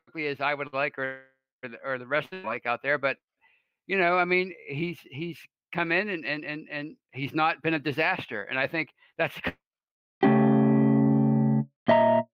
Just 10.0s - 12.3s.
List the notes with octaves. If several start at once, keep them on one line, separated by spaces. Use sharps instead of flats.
C#3 A3 C#4 G4
A#2 D#5 E5 A#5